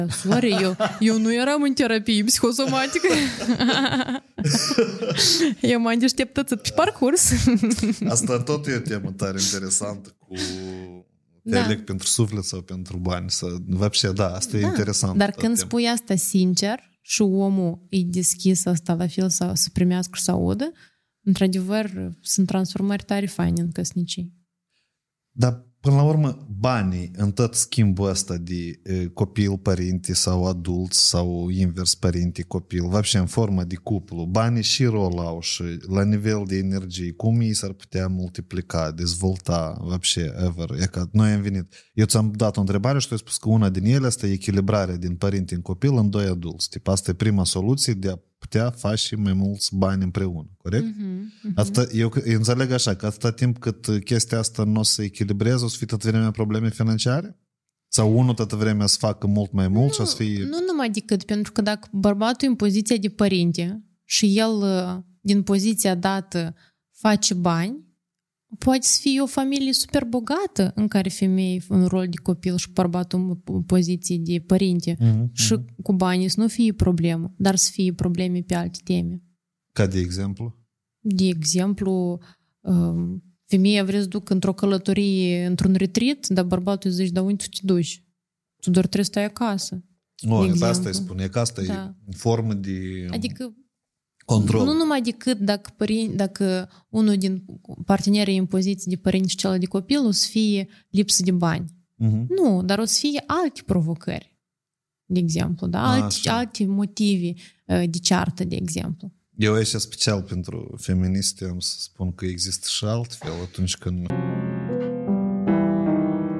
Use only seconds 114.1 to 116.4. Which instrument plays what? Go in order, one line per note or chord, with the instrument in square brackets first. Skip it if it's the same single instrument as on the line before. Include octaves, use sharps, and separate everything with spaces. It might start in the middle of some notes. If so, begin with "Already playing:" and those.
Already playing: [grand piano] C3 C#4 [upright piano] F3 F#3
[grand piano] G#3
B3
G3
[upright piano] E3 [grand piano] G3
[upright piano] D#3 [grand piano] D#4